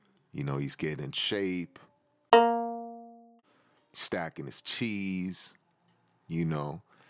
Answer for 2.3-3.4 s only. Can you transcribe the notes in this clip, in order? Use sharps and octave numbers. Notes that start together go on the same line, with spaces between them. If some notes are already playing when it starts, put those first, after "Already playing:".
A#3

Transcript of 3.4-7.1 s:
stacking his cheese you know